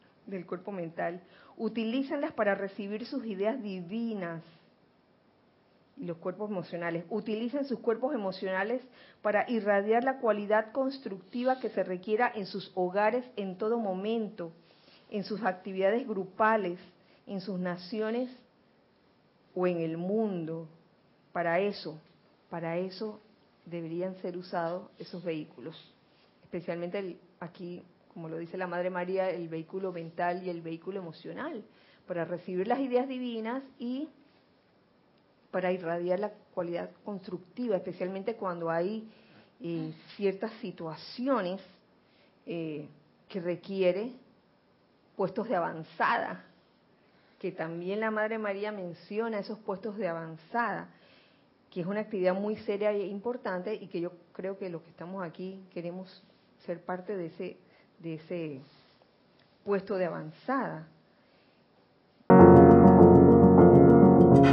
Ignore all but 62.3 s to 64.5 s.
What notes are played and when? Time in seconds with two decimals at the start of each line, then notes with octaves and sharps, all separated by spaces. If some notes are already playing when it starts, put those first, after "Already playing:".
Already playing: C#3 F#3 A#3
62.39 F2
62.53 C#3
62.69 A#3
62.84 F#3
62.98 F2
63.12 C#3
63.28 A#3
63.42 F#3
63.58 F2
63.73 C#3
63.87 A#3
64.02 F#3
64.17 F2
64.31 C#3